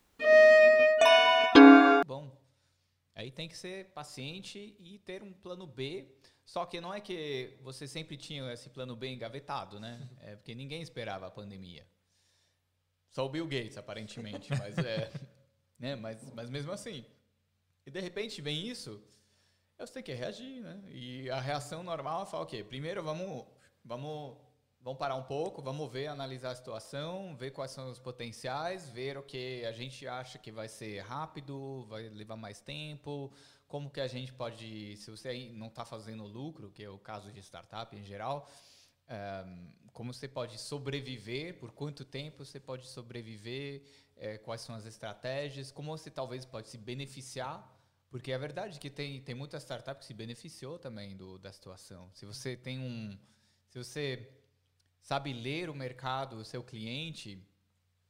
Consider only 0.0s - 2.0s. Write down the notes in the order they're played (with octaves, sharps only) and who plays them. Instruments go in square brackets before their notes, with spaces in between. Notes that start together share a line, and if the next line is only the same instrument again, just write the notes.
[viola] D#5
[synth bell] E5 B5 [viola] F#5
[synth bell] C#4 D#4 G#4 [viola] F5